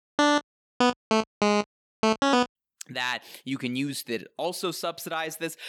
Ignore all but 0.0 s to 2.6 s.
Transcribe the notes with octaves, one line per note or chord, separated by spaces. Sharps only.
D4
B3
A3
G#3
A3
C#4
B3